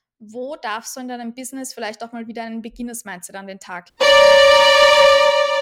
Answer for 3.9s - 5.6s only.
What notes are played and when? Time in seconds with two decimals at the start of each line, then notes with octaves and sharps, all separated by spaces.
4.01 C#5 D5 A#5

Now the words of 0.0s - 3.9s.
Wo darfst du in deinem Business vielleicht auch mal wieder einen Beginners-Mindset an den Tag